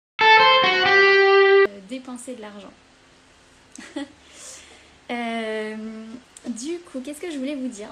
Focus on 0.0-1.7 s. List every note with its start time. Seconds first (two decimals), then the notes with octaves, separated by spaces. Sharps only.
0.21 A4
0.40 C5
0.64 F#4
0.86 G4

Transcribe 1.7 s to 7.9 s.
dépenser de l'argent. du coup, qu'est-ce que je voulais vous dire?